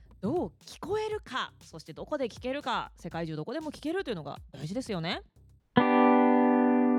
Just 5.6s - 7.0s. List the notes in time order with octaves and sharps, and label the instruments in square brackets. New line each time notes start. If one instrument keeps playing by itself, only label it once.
[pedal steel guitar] B3 D4 G4